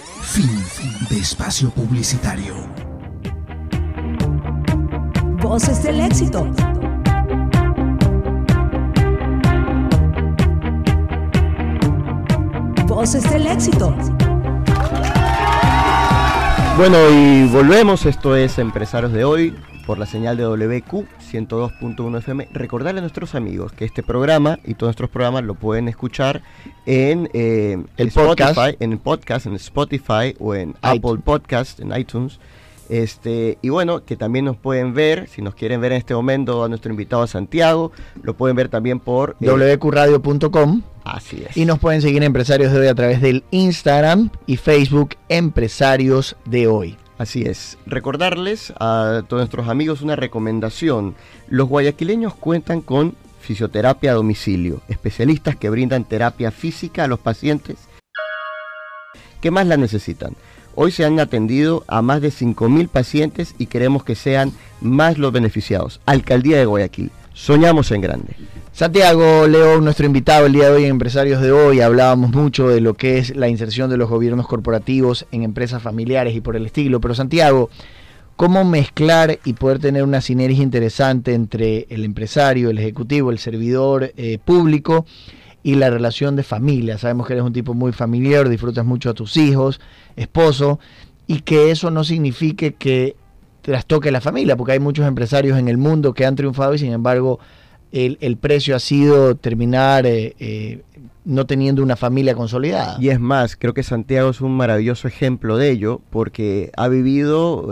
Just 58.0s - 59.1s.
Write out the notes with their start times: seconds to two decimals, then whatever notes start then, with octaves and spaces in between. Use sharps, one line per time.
58.15 D#5 C#6 F6 F#6 G#6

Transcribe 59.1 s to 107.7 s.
que más la necesitan. Hoy se han atendido a más de 5.000 pacientes y queremos que sean más los beneficiados. Alcaldía de Guayaquil. Soñamos en grande. Santiago León, nuestro invitado el día de hoy en Empresarios de Hoy, hablábamos mucho de lo que es la inserción de los gobiernos corporativos en empresas familiares y por el estilo, pero Santiago, ¿cómo mezclar y poder tener una sinergia interesante entre el empresario, el ejecutivo, el servidor eh, público y la relación de familia? Sabemos que eres un tipo muy familiar, disfrutas mucho a tus hijos, esposo, y que eso no signifique que trastoque la familia, porque hay muchos empresarios en el mundo que han triunfado y sin embargo el, el precio ha sido terminar eh, eh, no teniendo una familia consolidada. Y es más, creo que Santiago es un maravilloso ejemplo de ello porque ha vivido